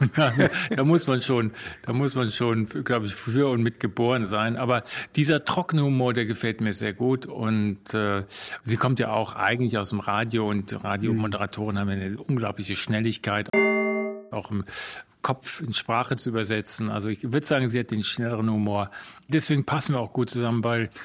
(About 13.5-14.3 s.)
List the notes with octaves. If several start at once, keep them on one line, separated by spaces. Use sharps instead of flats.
A3 G4 D#5 C7